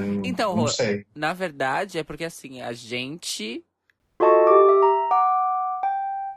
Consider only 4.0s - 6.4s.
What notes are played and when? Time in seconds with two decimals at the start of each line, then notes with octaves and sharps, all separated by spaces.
4.20 F4 F#4 A4 D#5 A5 C#6
4.47 G4 D6
4.69 E5
4.82 A#5
5.11 F#5 D6
5.83 G5